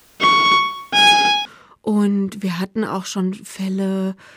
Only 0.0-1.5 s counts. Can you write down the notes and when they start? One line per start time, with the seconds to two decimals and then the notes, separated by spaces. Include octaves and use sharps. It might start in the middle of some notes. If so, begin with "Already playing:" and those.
0.21 C#6
0.94 G#5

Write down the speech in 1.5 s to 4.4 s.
Und wir hatten auch schon Fälle,